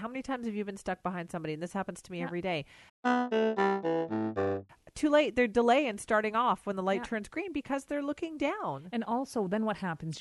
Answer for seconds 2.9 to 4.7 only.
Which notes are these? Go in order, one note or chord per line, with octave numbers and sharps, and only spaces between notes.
B3
A3
G3
E3
A2
G2